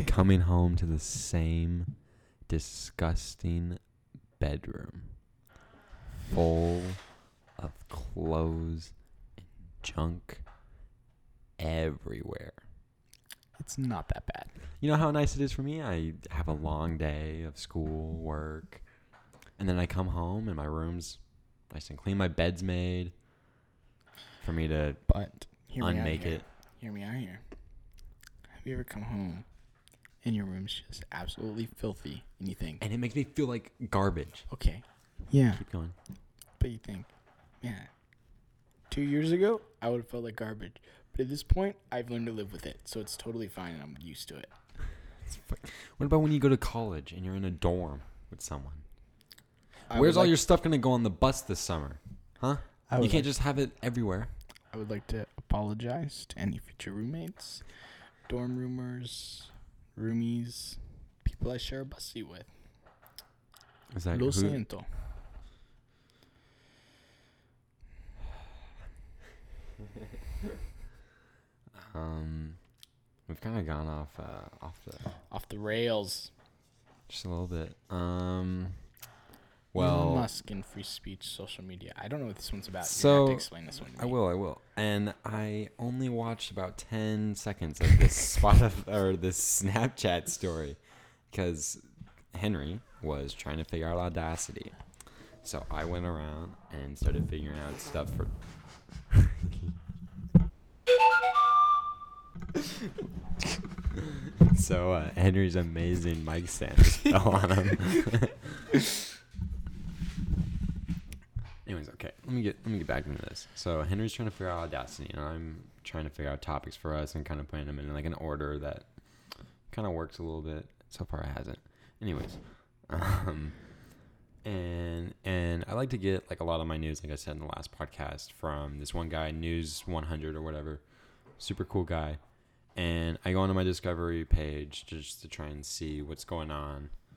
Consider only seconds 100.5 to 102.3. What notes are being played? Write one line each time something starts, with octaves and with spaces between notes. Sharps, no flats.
B4
A5
F6
F#5
D6